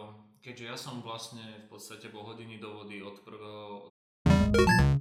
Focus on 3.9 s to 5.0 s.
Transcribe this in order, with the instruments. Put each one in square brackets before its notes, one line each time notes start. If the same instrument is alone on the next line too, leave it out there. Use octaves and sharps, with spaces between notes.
[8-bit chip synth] E2 G3 [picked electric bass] C#3 E3
[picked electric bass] D#1 G#1 G#3
[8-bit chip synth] F#4 A#4
[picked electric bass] A#2 F3 F#3 [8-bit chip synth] A5 G#6 A6
[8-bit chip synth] C#2 [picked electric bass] C#3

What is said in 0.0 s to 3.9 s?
keďže ja som vlastne v podstate bol hodiny do vody od prvého,